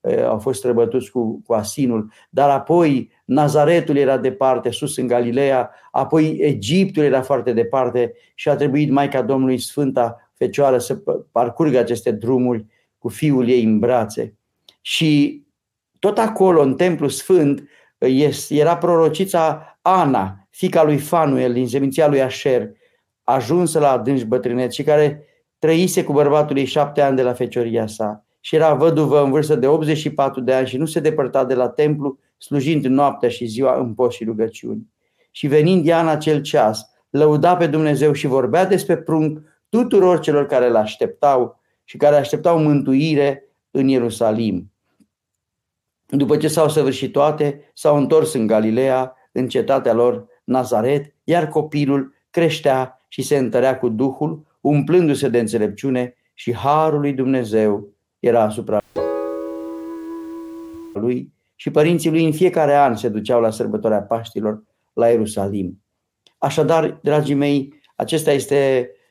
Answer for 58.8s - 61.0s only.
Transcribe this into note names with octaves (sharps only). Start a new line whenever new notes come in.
E4 G#4 B4 C#5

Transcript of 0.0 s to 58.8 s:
au fost străbătuți cu, cu asinul, dar apoi Nazaretul era departe, sus în Galileea, apoi Egiptul era foarte departe și a trebuit Maica Domnului Sfânta Fecioară să parcurgă aceste drumuri cu fiul ei în brațe. Și tot acolo, în Templu Sfânt, era prorocița Ana, fica lui Fanuel din seminția lui Asher, ajunsă la adânci bătrânet și care trăise cu bărbatul ei șapte ani de la fecioria sa și era văduvă în vârstă de 84 de ani și nu se depărta de la templu, slujind noaptea și ziua în post și rugăciuni. Și venind ea în acel ceas, lăuda pe Dumnezeu și vorbea despre prunc tuturor celor care îl așteptau și care așteptau mântuire în Ierusalim. După ce s-au săvârșit toate, s-au întors în Galileea, în cetatea lor Nazaret, iar copilul creștea și se întărea cu Duhul, umplându-se de înțelepciune și harul lui Dumnezeu era asupra